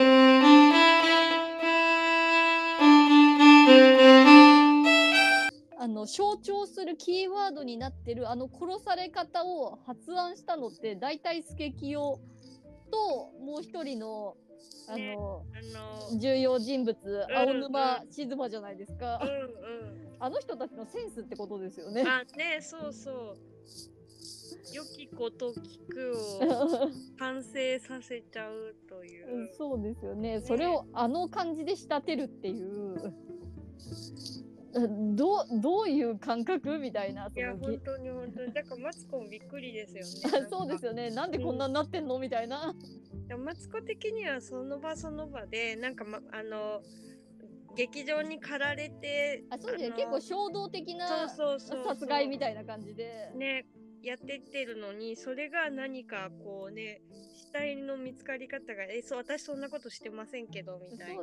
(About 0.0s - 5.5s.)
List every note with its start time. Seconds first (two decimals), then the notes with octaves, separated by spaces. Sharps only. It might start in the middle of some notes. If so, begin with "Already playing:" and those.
Already playing: C4
0.42 D4
0.72 E4
1.01 E4
1.60 E4
2.79 D4
3.08 D4
3.37 D4
3.67 C4
3.96 C4
4.25 D4
4.84 E5
5.13 G5